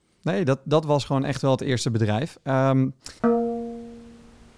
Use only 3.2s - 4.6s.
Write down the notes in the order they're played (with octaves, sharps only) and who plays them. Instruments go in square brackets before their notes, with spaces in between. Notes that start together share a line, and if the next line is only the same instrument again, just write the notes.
[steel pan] A#3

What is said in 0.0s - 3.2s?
nee, dat, dat was gewoon echt wel het eerste bedrijf. Ehm,